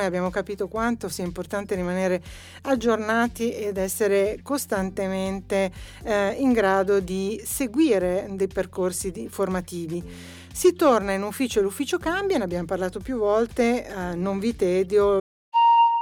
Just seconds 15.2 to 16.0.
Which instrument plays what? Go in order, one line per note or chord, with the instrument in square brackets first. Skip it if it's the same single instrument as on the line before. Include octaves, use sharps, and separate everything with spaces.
[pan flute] A#5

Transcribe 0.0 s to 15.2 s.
e abbiamo capito quanto sia importante rimanere aggiornati ed essere costantemente eh, in grado di seguire dei percorsi di, formativi. Si torna in ufficio e l'ufficio cambia, ne abbiamo parlato più volte, eh, non vi tedio,